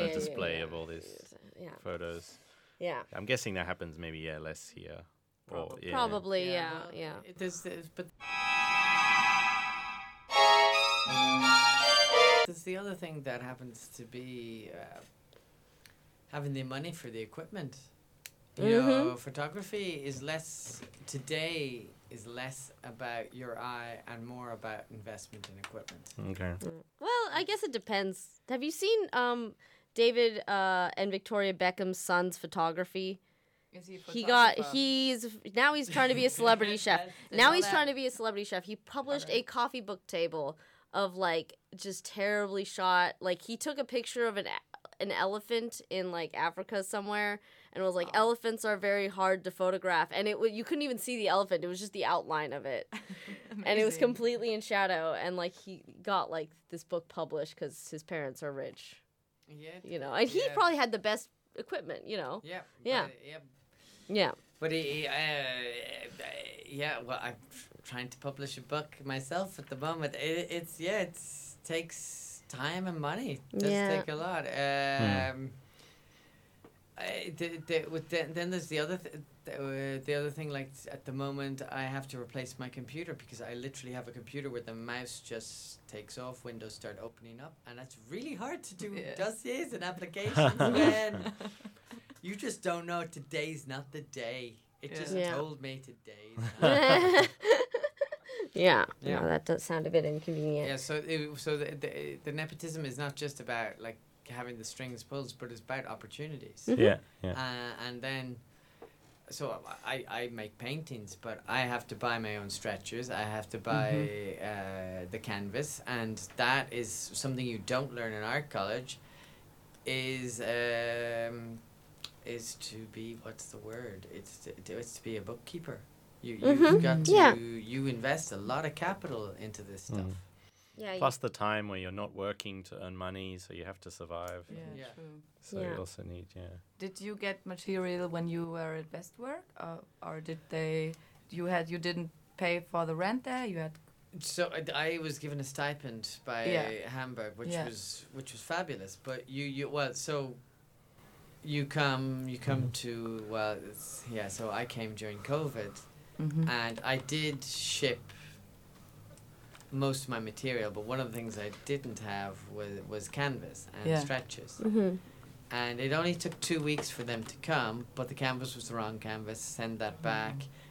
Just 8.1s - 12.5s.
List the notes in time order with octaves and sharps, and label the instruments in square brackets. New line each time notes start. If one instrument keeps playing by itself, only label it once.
[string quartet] G5 G#5 B5 C#6 D#6 E6
[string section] G#4 C#5 E5 G#5 A#5 C#6
D#6 E6
C3 G#5 D6
G#5 A#5 D6 F6
D5 F5 G6
A#4 B4 D5 D#5 F5